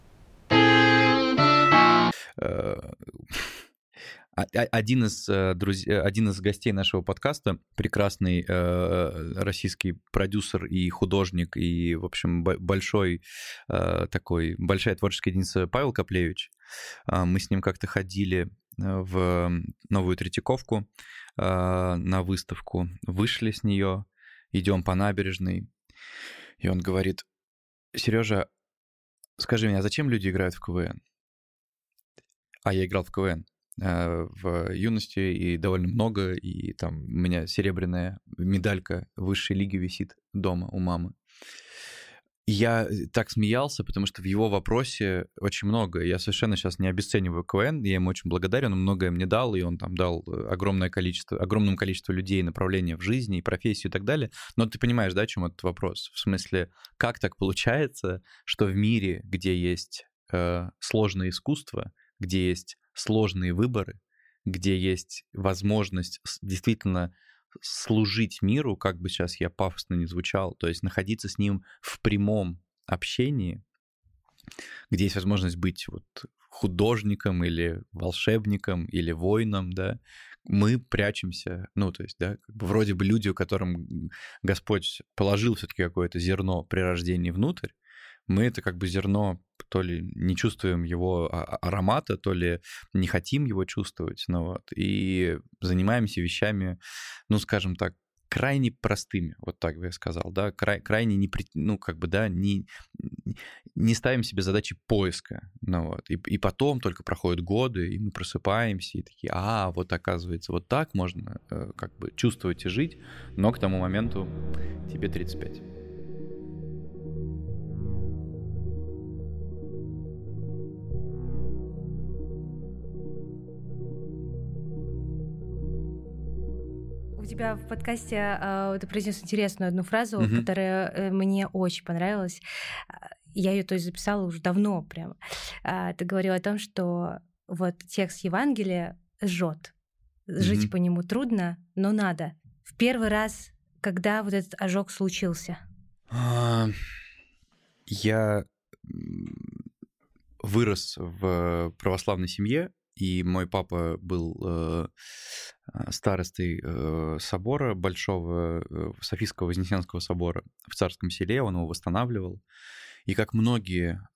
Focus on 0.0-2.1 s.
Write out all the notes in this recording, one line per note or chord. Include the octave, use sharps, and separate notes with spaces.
A#2 C4 E4 G#4 A4
C#3 D4 F4 E5
A#2 F3 D#4 G#5 C#6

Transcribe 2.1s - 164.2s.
э, один из, э, друзей, один из гостей нашего подкаста, прекрасный э, российский продюсер и художник, и, в общем, большой э, такой, большая творческая единица Павел Коплевич. Э, мы с ним как-то ходили в новую Третьяковку э, на выставку, вышли с нее, идем по набережной, и он говорит, Сережа, скажи мне, а зачем люди играют в КВН? А я играл в КВН. Э, в юности и довольно много, и там у меня серебряная медалька высшей лиги висит дома у мамы. Я э, так смеялся, потому что в его вопросе очень много. Я совершенно сейчас не обесцениваю КВН, я ему очень благодарен, он многое мне дал, и он там дал огромное количество, огромному количеству людей направления в жизни и профессию и так далее. Но ты понимаешь, да, о чем этот вопрос? В смысле, как так получается, что в мире, где есть э, сложное искусство, где есть сложные выборы, где есть возможность действительно служить миру, как бы сейчас я пафосно не звучал, то есть находиться с ним в прямом общении, где есть возможность быть вот художником или волшебником или воином, да, мы прячемся, ну, то есть, да, как бы вроде бы люди, которым Господь положил все-таки какое-то зерно при рождении внутрь, мы это как бы зерно то ли не чувствуем его а, а, аромата, то ли не хотим его чувствовать, ну вот, и занимаемся вещами, ну, скажем так, крайне простыми, вот так бы я сказал, да, край, крайне не, ну, как бы, да, не, не ставим себе задачи поиска. Ну вот. и, и потом только проходят годы, и мы просыпаемся, и такие, а, вот оказывается, вот так можно э, как бы чувствовать и жить, но к тому моменту тебе 35. У тебя в подкасте э, ты произнес интересную одну фразу, угу. которая э, мне очень понравилась. Я ее то есть записала уже давно прям. Э, ты говорил о том, что вот текст Евангелия жжет. Жить угу. по нему трудно, но надо. В первый раз, когда вот этот ожог случился? А, я вырос в православной семье, и мой папа был э, старостой э, собора большого, э, Софийского Вознесенского собора в Царском селе, он его восстанавливал. И как многие,